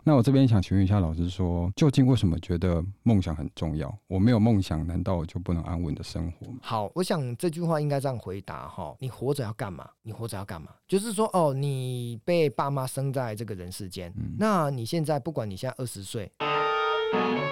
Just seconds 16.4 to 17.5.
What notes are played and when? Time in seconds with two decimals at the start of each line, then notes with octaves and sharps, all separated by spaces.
16.41 D3 A4 D#5 G5 A5
16.54 A#4
17.13 B2 F#3 G#3 G#5
17.37 D3 C#5